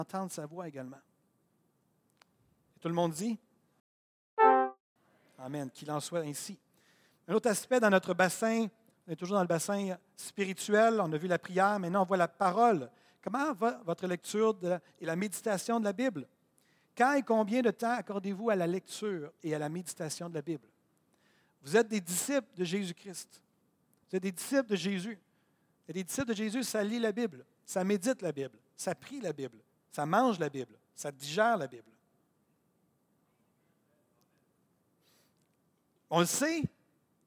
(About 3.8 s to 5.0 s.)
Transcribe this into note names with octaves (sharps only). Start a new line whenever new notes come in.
C4 G4 A4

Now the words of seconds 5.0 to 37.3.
Amen, qu'il en soit ainsi. Un autre aspect dans notre bassin, on est toujours dans le bassin spirituel, on a vu la prière, maintenant on voit la parole. Comment va votre lecture et la méditation de la Bible? Quand et combien de temps accordez-vous à la lecture et à la méditation de la Bible? Vous êtes des disciples de Jésus-Christ. Vous êtes des disciples de Jésus. Et des disciples de Jésus, ça lit la Bible, ça médite la Bible, ça prie la Bible, ça mange la Bible, ça digère la Bible. On le sait,